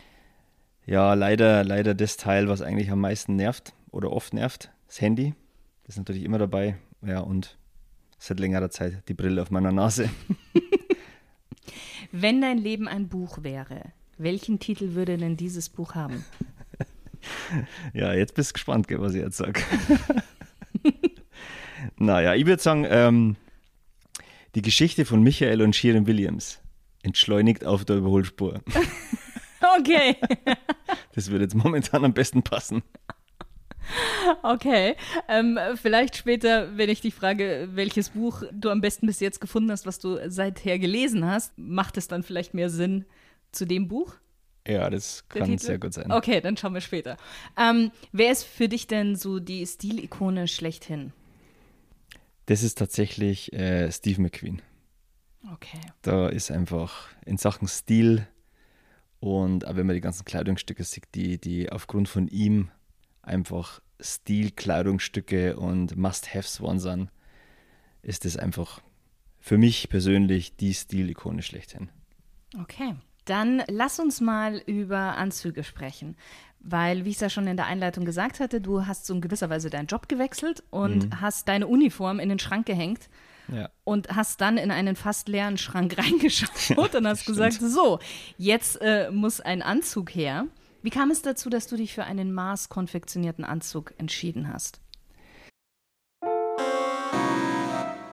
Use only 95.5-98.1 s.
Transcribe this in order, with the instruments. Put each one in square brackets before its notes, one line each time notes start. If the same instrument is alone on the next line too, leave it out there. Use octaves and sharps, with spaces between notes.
[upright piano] F4 A4
[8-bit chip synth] C4 C#4 [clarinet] C5 [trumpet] C#6
[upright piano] C#2 [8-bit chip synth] B2 F#3 D#4 [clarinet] E4
[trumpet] E5